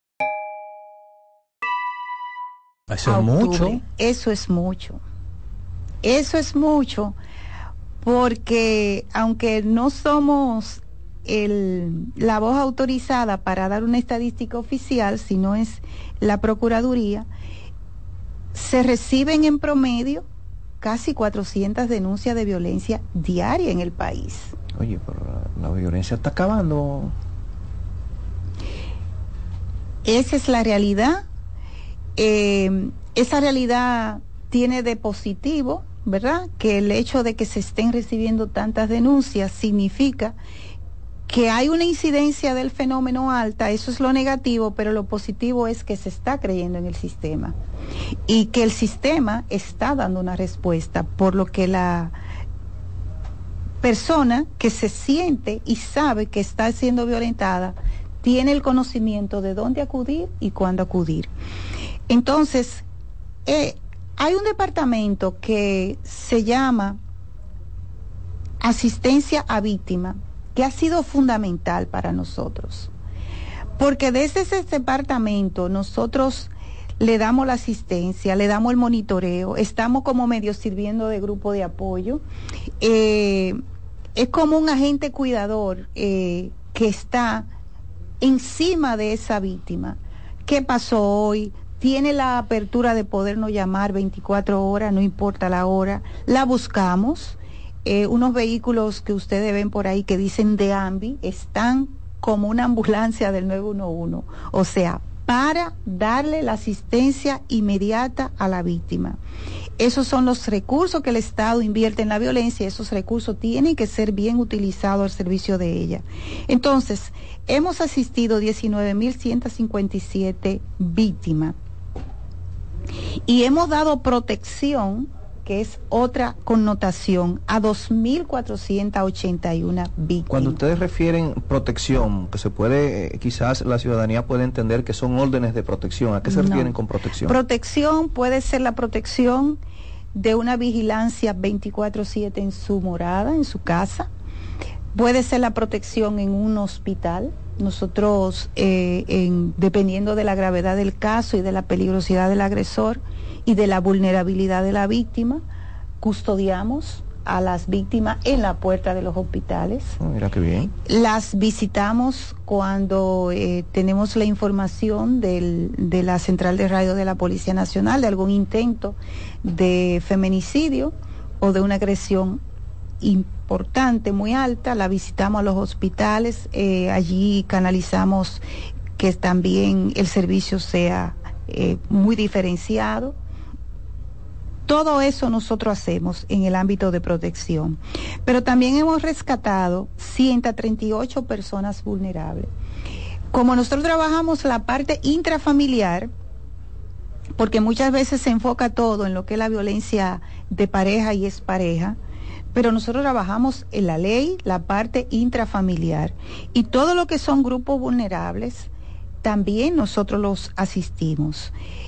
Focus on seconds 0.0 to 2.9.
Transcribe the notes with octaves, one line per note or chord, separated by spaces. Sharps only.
D#5 G#5 D7
B5 D6 B6 E7